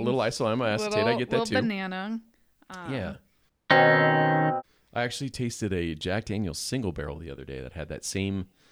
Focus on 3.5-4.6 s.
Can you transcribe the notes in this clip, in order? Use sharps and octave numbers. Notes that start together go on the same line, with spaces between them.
B2 D#3 C4 C#4 D#4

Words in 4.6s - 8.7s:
I actually tasted a Jack Daniel's single barrel the other day that had that same